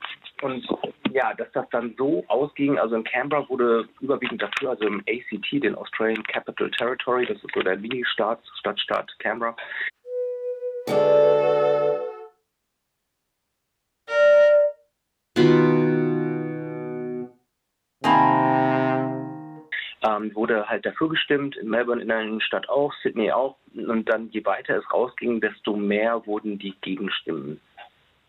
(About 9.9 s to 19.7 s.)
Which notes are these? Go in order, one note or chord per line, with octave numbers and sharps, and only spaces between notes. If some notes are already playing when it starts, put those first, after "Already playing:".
B4
D3 G#3 D4 F#4 A4
A#4 D5
B2 D#3 F4 B5
C3 D#3 A#3 C4 G#5 A5 B5